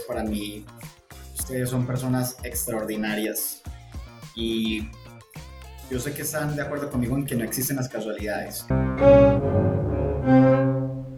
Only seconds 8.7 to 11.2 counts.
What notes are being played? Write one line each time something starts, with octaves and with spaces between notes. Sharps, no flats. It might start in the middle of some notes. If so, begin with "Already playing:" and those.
Already playing: C2 C3
C2 A#2 C#4
G#1 F#2 C#3
D2 C#3
C3 C4